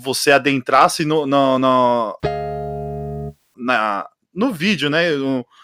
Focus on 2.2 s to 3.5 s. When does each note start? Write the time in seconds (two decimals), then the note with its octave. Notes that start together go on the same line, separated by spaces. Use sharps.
2.24 D2 G#4 D#5 F5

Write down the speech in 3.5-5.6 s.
na, no vídeo, né? No,